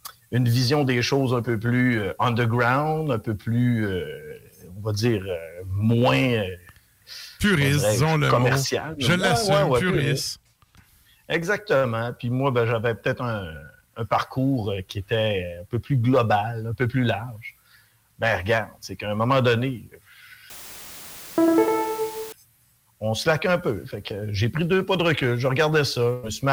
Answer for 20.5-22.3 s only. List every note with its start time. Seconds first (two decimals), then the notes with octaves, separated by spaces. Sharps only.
21.38 E4
21.48 E4
21.58 A4
21.68 A4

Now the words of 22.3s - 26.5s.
on se laque un peu. Fait que j'ai pris deux pas de recul, je regardais ça, je me suis mis